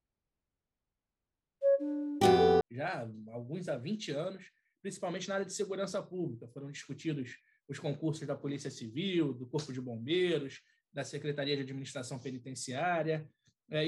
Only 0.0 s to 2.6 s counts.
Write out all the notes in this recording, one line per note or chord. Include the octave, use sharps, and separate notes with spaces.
C#5
D4
F2 B3 F#4 G4
A4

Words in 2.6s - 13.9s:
já alguns há 20 anos, principalmente na área de segurança pública. Foram discutidos os concursos da Polícia Civil, do Corpo de Bombeiros, da Secretaria de Administração Penitenciária. É,